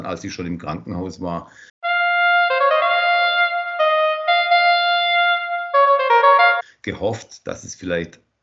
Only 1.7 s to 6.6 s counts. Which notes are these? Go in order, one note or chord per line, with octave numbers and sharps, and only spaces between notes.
F5
C5
C#5
D#5
F5
D#5
F5
F5
C#5
C#5
C5
A#4
C#5
F5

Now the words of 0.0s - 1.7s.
als sie schon im Krankenhaus war,